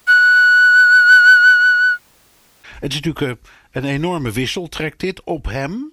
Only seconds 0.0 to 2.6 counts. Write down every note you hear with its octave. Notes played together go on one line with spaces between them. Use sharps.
F#6